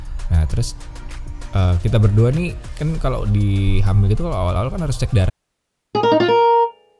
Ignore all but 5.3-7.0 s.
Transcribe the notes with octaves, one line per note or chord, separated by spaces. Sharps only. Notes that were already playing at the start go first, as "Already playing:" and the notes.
G#4
A#4
D#4
F4
A#4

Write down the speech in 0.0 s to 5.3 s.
Nah terus eh, kita berdua nih kan kalau di hamil itu kalau awal-awal kan harus cek darah